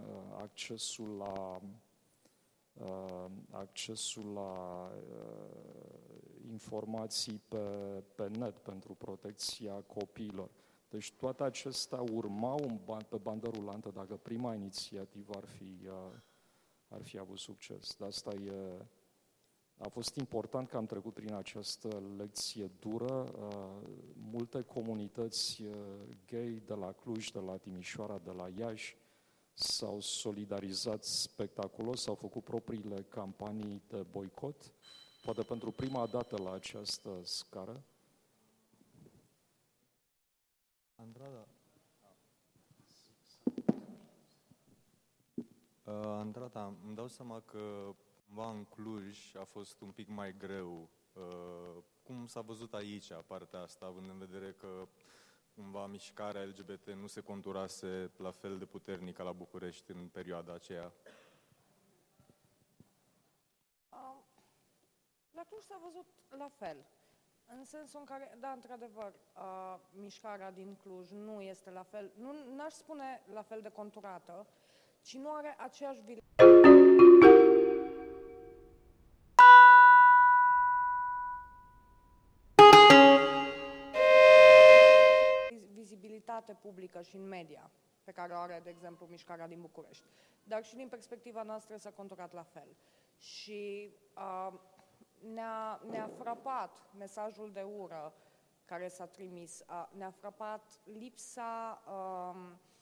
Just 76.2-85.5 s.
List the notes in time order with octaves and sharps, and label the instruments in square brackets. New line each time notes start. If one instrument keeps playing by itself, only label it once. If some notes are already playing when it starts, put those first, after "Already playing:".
[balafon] F4 G#4 C5 D#5
C#4 F#4 D5
F4
E4 G4 A#4 F#5
[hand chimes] B5 F#6
[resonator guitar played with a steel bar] G#4
G#4
C#4
[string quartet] C5 D#5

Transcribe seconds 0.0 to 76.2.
accesul la Uh, accesul la uh, informații pe, pe net pentru protecția copiilor. Deci toate acestea urmau pe bandă rulantă dacă prima inițiativă ar fi, uh, ar fi avut succes. De asta e, a fost important că am trecut prin această lecție dură. Multe comunități gay de la Cluj, de la Timișoara, de la Iași, s-au solidarizat spectaculos, s-au făcut propriile campanii de boicot, poate pentru prima dată la această scară. Andrada. Uh, Andrada, îmi dau seama că cumva în Cluj a fost un pic mai greu. Uh, cum s-a văzut aici partea asta, având în vedere că cumva mișcarea LGBT nu se conturase la fel de puternic ca la București în perioada aceea? La Cluj s-a văzut la fel. În sensul în care, da, într-adevăr, uh, mișcarea din Cluj nu este la fel, nu n-aș spune la fel de conturată, ci nu are aceeași